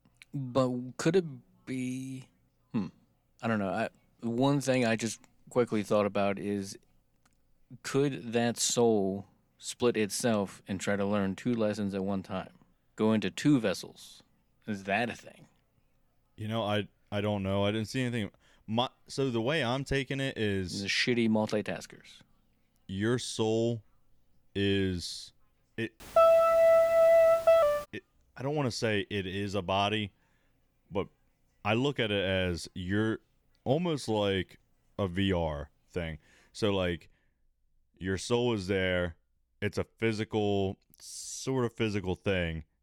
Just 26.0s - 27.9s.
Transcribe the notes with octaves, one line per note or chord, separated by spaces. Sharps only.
E5
E5
D5